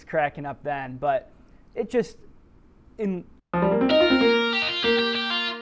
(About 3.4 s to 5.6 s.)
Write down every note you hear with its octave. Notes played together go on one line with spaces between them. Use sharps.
F3
G3
A#3
C4
D#4 A#4
F4
C4
A#3
G4
D#4
F4
A#3 G4
G4
G4
F4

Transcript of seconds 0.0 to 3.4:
cracking up then but it just in,